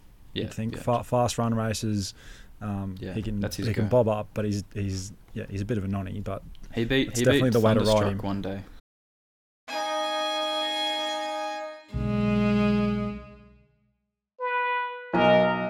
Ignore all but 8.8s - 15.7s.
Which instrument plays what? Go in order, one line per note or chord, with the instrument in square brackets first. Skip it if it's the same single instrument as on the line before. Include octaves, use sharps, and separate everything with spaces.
[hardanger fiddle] D#4 G#5
[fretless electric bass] B1 D3 [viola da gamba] G#3
[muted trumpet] B4
[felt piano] B1 D#5 [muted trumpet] A#4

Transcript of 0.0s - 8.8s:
yeah, I think yeah. fa- fast run races, um, Yeah, he can that's his he can bob up, but he's he's yeah he's a bit of a nonny, but he beat it's he definitely beat the way to ride him. one day